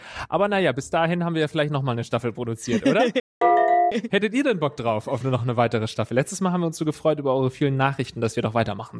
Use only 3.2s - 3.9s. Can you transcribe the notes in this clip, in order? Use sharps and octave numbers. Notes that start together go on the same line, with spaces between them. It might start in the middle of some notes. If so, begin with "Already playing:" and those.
F4 G#4 B4 F5
E5
F5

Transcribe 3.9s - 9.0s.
Hättet ihr denn Bock drauf auf noch eine weitere Staffel? Letztes Mal haben wir uns so gefreut über eure vielen Nachrichten, dass wir doch weitermachen